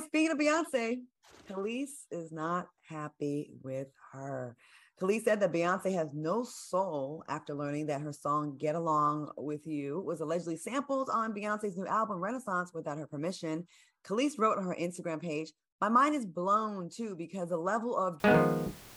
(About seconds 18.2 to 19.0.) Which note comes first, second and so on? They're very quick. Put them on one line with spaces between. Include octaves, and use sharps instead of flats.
G#3 B3 D#3 F3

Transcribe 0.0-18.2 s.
Speaking of Beyonce, Kelis is not happy with her. Kelis said that Beyonce has no soul after learning that her song Get Along With You was allegedly sampled on Beyonce's new album Renaissance without her permission. Kelis wrote on her Instagram page, My mind is blown too because the level of